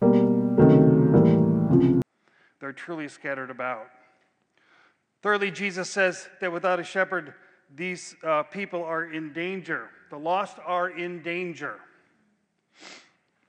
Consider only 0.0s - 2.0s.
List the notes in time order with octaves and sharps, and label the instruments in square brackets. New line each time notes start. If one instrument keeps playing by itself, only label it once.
[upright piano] B2 G3 A#3
C#2 C3 D#3 F#3 A3
A2 E3 G3 A#3
C#2 C3 F3